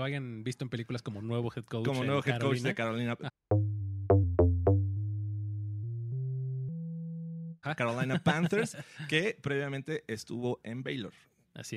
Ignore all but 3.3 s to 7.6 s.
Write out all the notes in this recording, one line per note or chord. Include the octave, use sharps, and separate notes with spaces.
G#2
G2
G2
F2
F2
G2
G#2
A#2
C3
E3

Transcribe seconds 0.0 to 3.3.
hayan visto en películas como nuevo head coach. como nuevo head coach de Carolina.